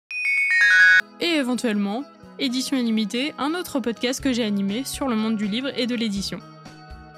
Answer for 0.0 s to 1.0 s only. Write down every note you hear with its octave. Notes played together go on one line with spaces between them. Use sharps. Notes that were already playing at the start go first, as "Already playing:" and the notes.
D#7
C#7
C#7
A#6
G#6
F#6
G#6